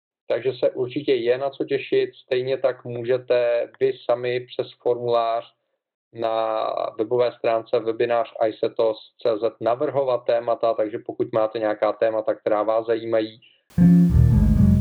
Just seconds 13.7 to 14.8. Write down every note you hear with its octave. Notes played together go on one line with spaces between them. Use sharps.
F3 C#4
D1 D#2 A#2
G#1 D2 A2 G#3
F1 F#3 G#3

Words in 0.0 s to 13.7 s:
takže se určitě je na co těšit. Stejně tak můžete vy sami přes formulář na webové stránce webinář isetos.cz navrhovat témata, takže pokud máte nějaká témata, která vás zajímají,